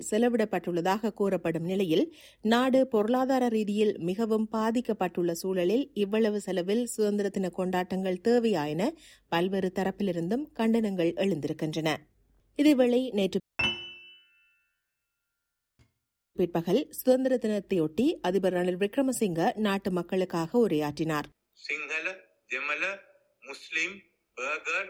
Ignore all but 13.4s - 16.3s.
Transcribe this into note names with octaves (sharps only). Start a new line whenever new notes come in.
E7 F#7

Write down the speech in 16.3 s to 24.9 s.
பிற்பகல் சுதந்திர தினத்தையொட்டி அதிபர் ரணில் விக்ரமசிங்க நாட்டு மக்களுக்காக உரையாற்றினார் සිංහල දෙමළ මුස්ලිම් බර්ගර්